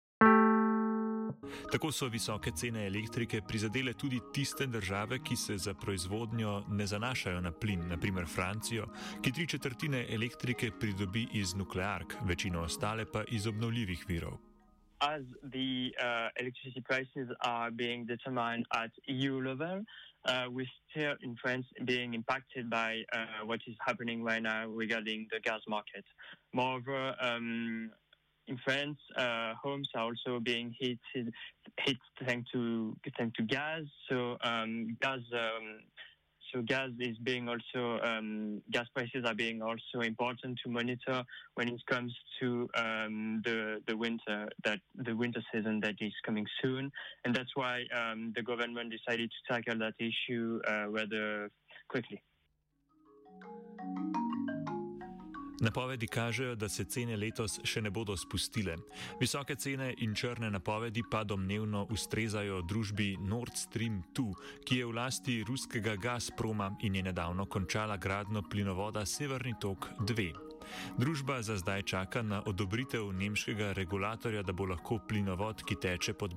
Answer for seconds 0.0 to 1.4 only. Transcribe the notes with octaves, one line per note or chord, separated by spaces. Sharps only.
A3 G4